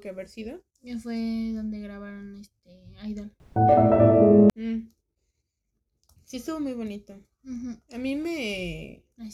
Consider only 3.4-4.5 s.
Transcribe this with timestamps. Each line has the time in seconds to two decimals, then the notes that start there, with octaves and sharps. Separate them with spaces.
3.56 A2 F#5
3.69 D5
3.77 A2 E5
3.92 E5
3.99 A2 D5
4.21 G#3